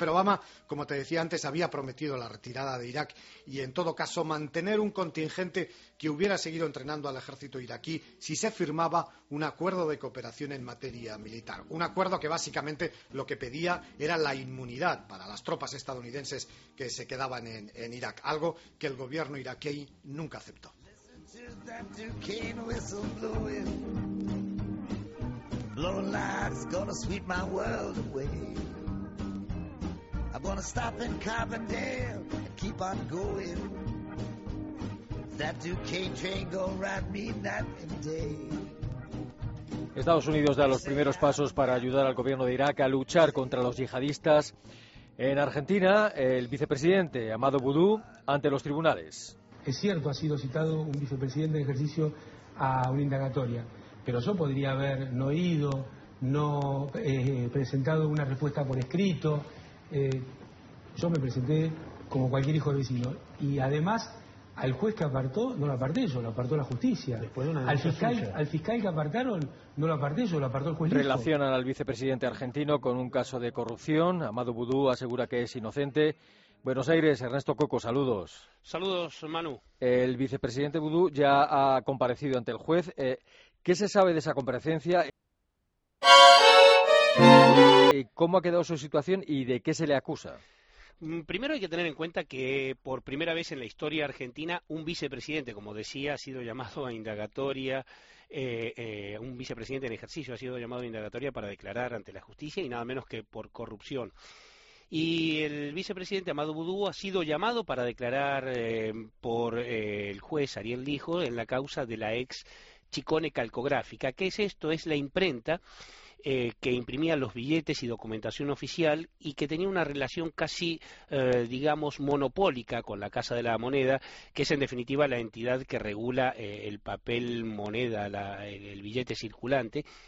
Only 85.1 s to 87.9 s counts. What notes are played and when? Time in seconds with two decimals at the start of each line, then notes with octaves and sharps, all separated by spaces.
86.06 C#5 F5 B5 C#6 F6 G6
86.41 A4 A#4 C#5 F#5 E6
86.85 D5 D#5
87.18 C#3 A#3 F4 C5 A5 A#5
87.53 C#4 G4 A4 B4